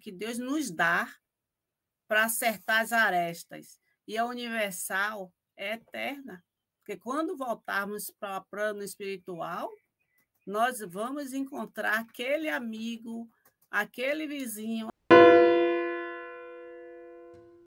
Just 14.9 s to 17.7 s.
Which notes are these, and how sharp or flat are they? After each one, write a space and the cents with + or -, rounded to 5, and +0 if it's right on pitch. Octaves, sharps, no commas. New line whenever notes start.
F4 -25 B4 +0